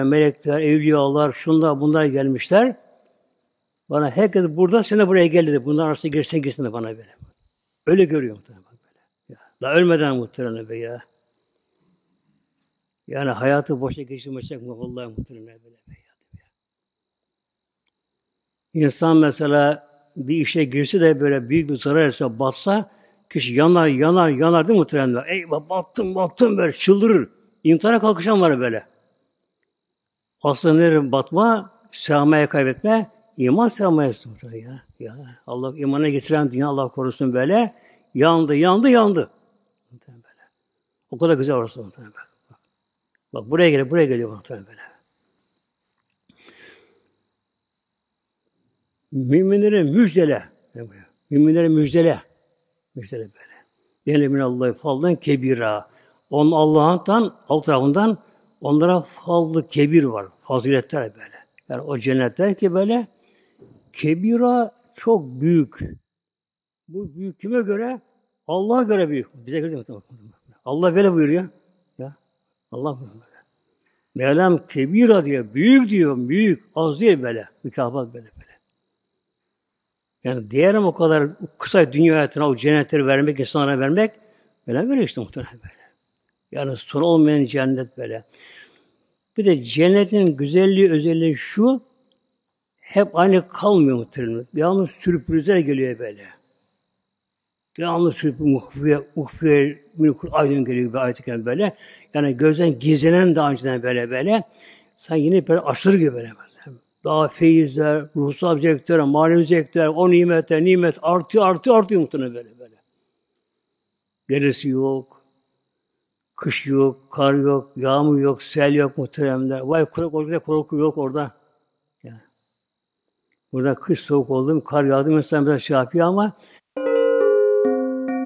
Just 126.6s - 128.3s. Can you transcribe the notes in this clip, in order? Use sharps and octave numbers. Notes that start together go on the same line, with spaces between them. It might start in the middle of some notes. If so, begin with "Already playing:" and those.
D4 C5
A#4
C5
G#4
C4
C4